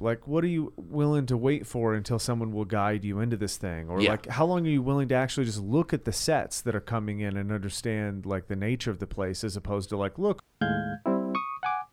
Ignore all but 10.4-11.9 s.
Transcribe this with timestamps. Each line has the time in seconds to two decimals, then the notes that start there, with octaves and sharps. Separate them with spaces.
10.61 D#2 A2 G#3 F5 G6 G#6
11.06 G3 C4 E4
11.35 C#6 D#6
11.63 F#5 G#5 D6